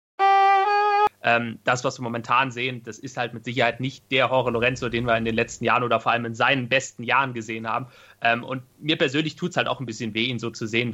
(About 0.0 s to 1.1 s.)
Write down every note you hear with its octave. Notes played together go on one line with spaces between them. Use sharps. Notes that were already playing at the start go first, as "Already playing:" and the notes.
G4
G#4